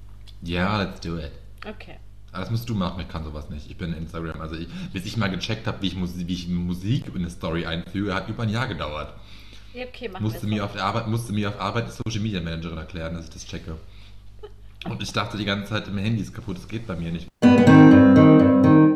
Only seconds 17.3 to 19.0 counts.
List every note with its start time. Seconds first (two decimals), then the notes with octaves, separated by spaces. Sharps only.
17.42 G2 B3
17.58 B3
17.67 D#3 C4
17.91 G2
18.16 D#3
18.39 G2
18.64 D#3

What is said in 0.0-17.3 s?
Ja, let's do it. Okay. Das musst du machen, ich kann sowas nicht. Ich bin Instagram. Also ich, bis ich mal gecheckt habe, wie ich, Musik, wie ich Musik in eine Story einfüge, hat über ein Jahr gedauert. Ja, okay, machen Musste mir, auf der Arbeit, musste mir auf Arbeit die Social Media Managerin erklären, dass ich das checke. Und ich dachte die ganze Zeit, mein Handy ist kaputt, das geht bei mir nicht,